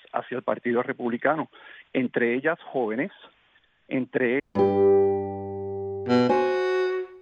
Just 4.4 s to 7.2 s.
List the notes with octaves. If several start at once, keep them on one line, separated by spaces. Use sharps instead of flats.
G2 G4
B2
F#4 C5 G#5